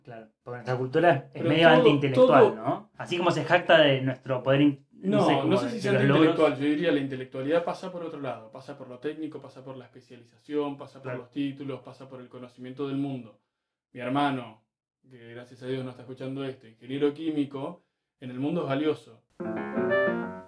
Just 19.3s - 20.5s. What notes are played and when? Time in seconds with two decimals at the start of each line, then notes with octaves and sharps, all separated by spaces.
19.40 A2 F3
19.57 C#2
19.73 B2 F#3 A3 C4
19.89 C3 D5
20.07 F3 A#3
20.22 F#2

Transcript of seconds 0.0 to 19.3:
Claro, porque nuestra cultura es Pero medio todo- antiintelectual, todo- ¿no? Así como se jacta de nuestro poder. No, no, sé de- si de sea logros. intelectual, yo diría la intelectualidad pasa por otro lado, pasa por lo técnico, pasa por la especialización, pasa por Claro. los títulos, pasa por el conocimiento del mundo. Mi hermano, que gracias a Dios no está escuchando esto, ingeniero químico, en el mundo es valioso.